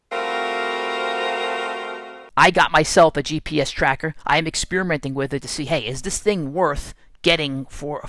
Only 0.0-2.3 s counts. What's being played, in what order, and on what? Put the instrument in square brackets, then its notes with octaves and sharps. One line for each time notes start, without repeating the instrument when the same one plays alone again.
[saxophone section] G3 A3 C4 F4 F#4 A#4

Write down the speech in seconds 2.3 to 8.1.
I got myself a GPS tracker. I am experimenting with it to see, hey, is this thing worth getting for a